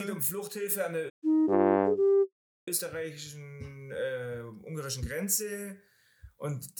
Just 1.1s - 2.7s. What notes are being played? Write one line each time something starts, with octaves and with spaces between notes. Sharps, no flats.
D#4
G2 F4 G4
G#4
G4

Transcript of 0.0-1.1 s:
geht um Fluchthilfe an der